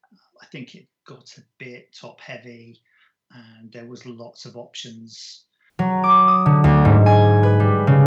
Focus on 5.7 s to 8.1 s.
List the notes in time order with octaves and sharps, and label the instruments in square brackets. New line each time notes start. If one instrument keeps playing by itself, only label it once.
[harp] F#3
D6
D#6
D3
D2
G#2
G#5
B4
G3
C#3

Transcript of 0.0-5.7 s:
I think it got a bit top heavy, and there was lots of options.